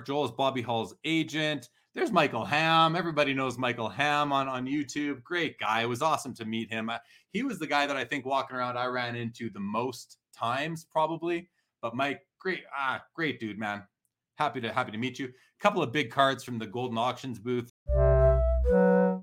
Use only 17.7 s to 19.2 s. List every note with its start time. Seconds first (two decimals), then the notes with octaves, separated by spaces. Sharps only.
17.89 B1 C3 D5
18.17 E5
18.65 F#3 B4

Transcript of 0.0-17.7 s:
Joel is Bobby Hall's agent. There's Michael Ham. Everybody knows Michael Ham on, on YouTube. Great guy. It was awesome to meet him. he was the guy that I think walking around I ran into the most times, probably. But Mike, great, ah, great dude, man happy to happy to meet you. A couple of big cards from the Goldin Auctions booth.